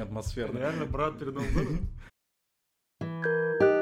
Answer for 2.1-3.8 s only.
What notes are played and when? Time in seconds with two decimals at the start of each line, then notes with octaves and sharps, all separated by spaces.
3.01 E3
3.22 A#4 G6 G#6
3.60 D#4 G4 D#5 F#6